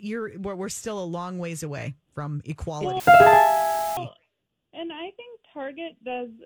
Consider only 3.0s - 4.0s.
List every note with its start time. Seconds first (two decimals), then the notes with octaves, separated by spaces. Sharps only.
3.07 F5
3.14 E5
3.20 G#4
3.26 A5
3.33 G#5